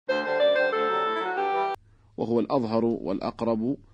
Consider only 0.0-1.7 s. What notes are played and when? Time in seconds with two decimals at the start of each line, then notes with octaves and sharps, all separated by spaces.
0.08 D2 C5
0.24 D3 G3 C5
0.40 F#2 D5
0.55 D3 G3 C5
0.73 D2 A4
0.88 C3 F#3
1.04 A2
1.14 E4
1.20 F#3
1.25 F#4
1.35 G2 G4
1.52 E3 G3